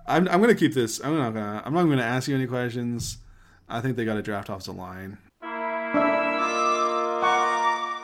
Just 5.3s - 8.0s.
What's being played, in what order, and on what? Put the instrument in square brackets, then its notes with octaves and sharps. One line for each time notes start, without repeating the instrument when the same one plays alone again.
[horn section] A#3 E4
[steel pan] D4 E5 [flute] E6
[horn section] A#3 F4 D#5 [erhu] D6
[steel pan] F#5 C#6 [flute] A#5 [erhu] D6